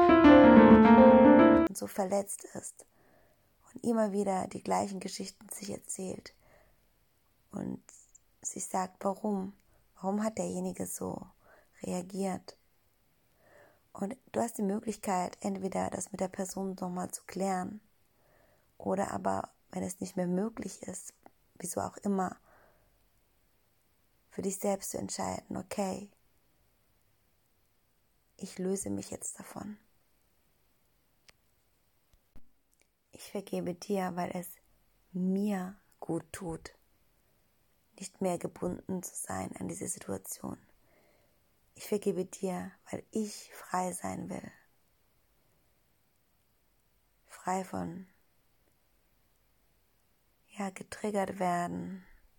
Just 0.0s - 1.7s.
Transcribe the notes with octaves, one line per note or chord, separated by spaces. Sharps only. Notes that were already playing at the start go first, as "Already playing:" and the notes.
Already playing: F4
E4
D4
C4
A#3
A3
A3
A#3
C4
C4
D4
E4